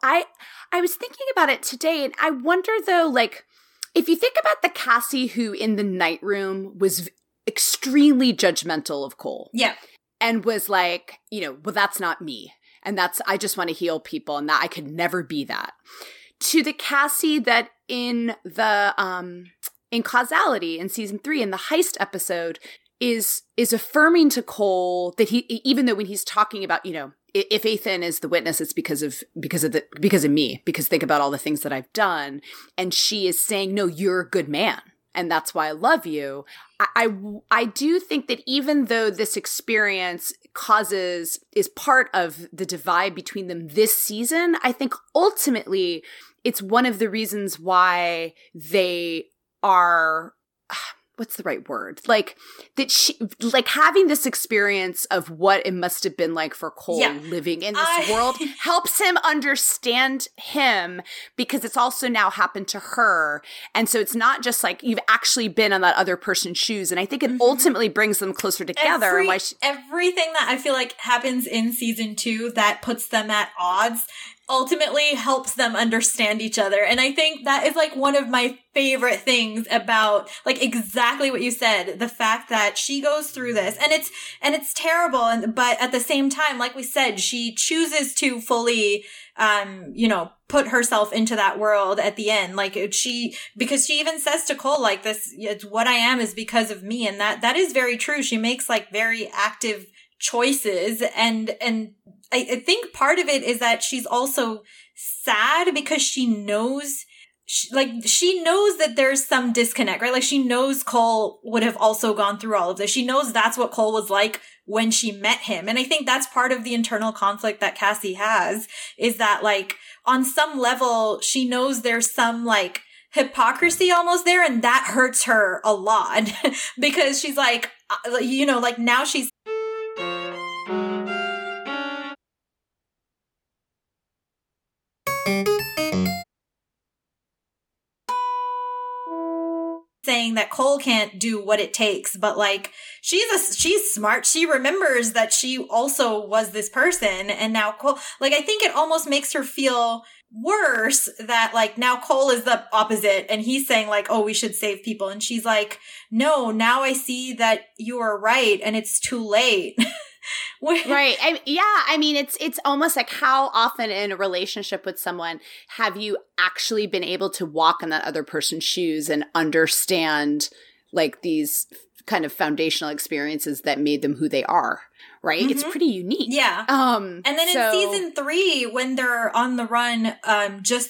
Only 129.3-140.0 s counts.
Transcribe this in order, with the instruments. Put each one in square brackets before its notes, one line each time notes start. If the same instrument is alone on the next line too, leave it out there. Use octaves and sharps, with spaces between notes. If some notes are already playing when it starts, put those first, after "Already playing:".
[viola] A4
F3 C#5
C6
F#3 G#3
G4 F5
C#4 D4
[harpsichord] C#5
G3
G#4
A5
D#4
F#2
F5
[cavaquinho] B4
[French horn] E4